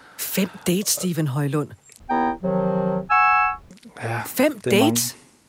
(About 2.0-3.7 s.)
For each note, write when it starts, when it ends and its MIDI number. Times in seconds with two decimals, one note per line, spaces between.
2.09 2.31 39
2.09 2.31 59
2.09 2.31 64
2.09 2.31 79
2.09 2.31 82
2.43 3.00 48
2.43 3.00 51
2.43 3.00 53
2.43 3.00 54
3.10 3.50 78
3.10 3.50 80
3.10 3.50 85
3.10 3.50 88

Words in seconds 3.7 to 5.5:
Ja, Fem dates?